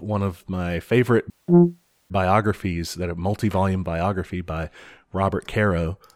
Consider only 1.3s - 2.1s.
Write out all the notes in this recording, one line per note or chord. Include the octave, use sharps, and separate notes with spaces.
F3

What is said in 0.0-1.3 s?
one of my favorite